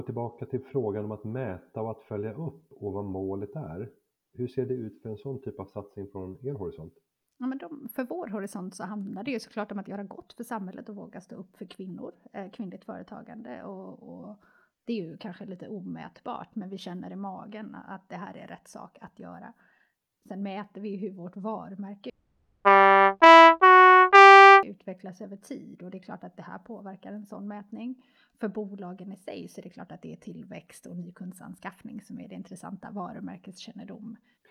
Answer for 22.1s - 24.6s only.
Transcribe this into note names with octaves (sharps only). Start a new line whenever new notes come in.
G3
E4
F#4
G4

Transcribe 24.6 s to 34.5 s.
utvecklas över tid och det är klart att det här påverkar en sån mätning. För bolagen i sig så är det klart att det är tillväxt och nykundsanskaffning som är det intressanta, varumärkeskännedom.